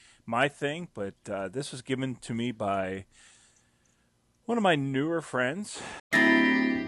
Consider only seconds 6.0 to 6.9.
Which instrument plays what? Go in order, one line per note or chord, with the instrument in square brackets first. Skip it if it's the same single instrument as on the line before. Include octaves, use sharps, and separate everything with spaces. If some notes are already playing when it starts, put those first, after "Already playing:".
[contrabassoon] D1 [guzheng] E4 D#5 A#5 [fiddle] G4 [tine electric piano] A6 A#6 C7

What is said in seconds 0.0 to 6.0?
my thing, but uh, this was given to me by one of my newer friends.